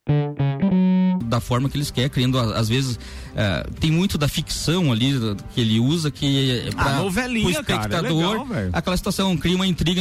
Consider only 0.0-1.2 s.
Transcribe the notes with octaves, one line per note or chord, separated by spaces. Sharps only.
D3
C#3
G3
F#3